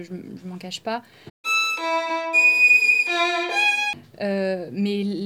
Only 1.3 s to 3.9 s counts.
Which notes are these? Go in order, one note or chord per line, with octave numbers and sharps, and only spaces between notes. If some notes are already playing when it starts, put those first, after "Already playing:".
E6
E4
D#7
F4
G#5